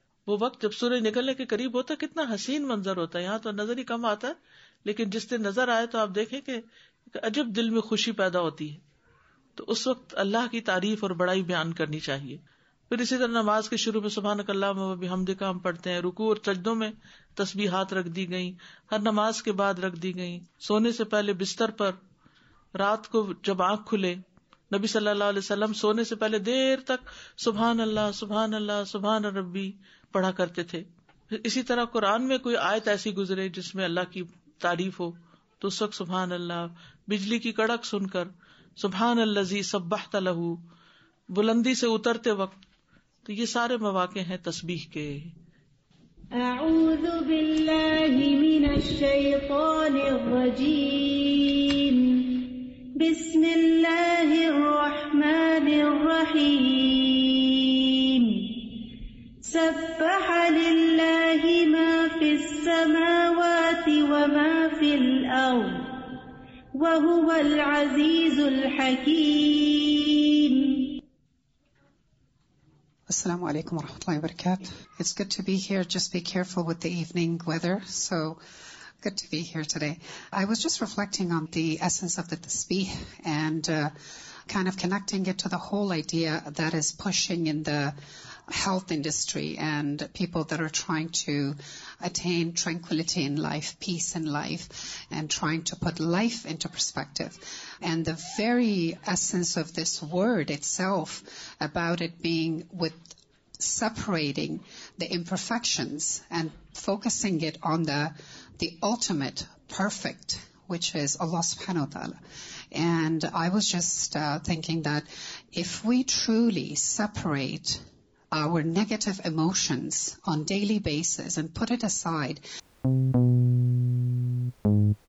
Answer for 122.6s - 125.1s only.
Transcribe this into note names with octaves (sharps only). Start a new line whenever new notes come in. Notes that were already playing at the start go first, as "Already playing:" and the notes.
C3
B2
G#2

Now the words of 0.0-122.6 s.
وہ وقت جب سورج نکلنے کے قریب ہوتا ہے کتنا حسین منظر ہوتا ہے یہاں تو نظر ہی کم آتا ہے لیکن جس دن نظر آئے تو آپ دیکھیں کہ عجب دل میں خوشی پیدا ہوتی ہے تو اس وقت اللہ کی تعریف اور بڑائی بیان کرنی چاہیے پھر اسی طرح نماز کے شروع میں سبحان اللہ حمد کا ہم پڑھتے ہیں رکو اور چجدوں میں تسبیحات رکھ دی گئی ہر نماز کے بعد رکھ دی گئی سونے سے پہلے بستر پر رات کو جب آنکھ کھلے نبی صلی اللہ علیہ وسلم سونے سے پہلے دیر تک سبحان اللہ سبحان اللہ سبحان ربی پڑھا کرتے تھے اسی طرح قرآن میں کوئی آیت ایسی گزرے جس میں اللہ کی تعریف ہو تو اس وقت سبحان اللہ بجلی کی کڑک سن کر سبحان اللہ سب بہت بلندی سے اترتے وقت تو یہ سارے مواقع ہیں تصبیح کے اعوذ باللہ من الشیطان الرجیم السلام علیکم و رحمۃ اللہ good to be here to speak here for the evening weather so good to be here today I was just reflecting on the essence of the ٹسپی and kind of connecting get to the whole idea there is passion in health industry and people that are trying to attain tranquility in life, peace in life, and trying to put life into perspective. And the very essence of this word itself, about it being with separating the imperfections and focusing it on the ultimate perfect, which is Allah subhanahu wa ta'ala. And I was just uh, thinking that if we truly separate our negative emotions on daily basis and put it aside